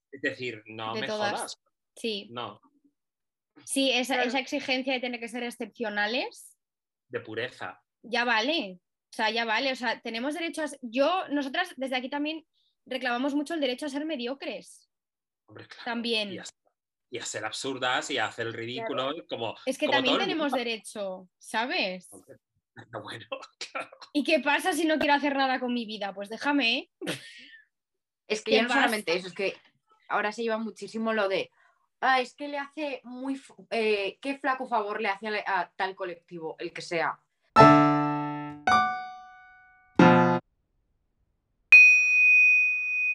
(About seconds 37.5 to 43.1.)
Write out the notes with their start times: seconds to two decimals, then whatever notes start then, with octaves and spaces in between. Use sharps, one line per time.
37.56 D3 E5 A5 E6
38.67 F#5 D6
39.99 B2 F3
41.72 D#7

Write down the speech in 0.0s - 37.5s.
Es decir, no De me todas. jodas. Sí, No, sí, esa, Claro. esa exigencia de tener que ser excepcionales, de pureza. ya vale. O sea, ya vale. O sea, tenemos derecho a. Yo, nosotras desde aquí también reclamamos mucho el derecho a ser mediocres. Hombre, claro. También. Y a, y a ser absurdas y a hacer el ridículo como... Es que como también tenemos derecho, ¿sabes? Hombre, Bueno, claro. ¿Y qué pasa si no quiero hacer nada con mi vida? Pues déjame. ¿eh? Es que ¿Qué ya no pasa? solamente eso, es que ahora se lleva muchísimo lo de, ah, es que le hace muy, eh, qué flaco favor le hace a, a tal colectivo, el que sea.